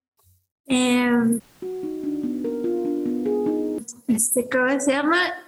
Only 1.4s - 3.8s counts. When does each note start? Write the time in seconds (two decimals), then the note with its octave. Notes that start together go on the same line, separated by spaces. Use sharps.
1.62 F#4
1.83 D#4
2.03 D4
2.23 B3
2.44 A#4
2.64 F4
2.85 D4
3.06 B3
3.26 G#4
3.46 D#4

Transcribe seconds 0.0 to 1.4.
Eh,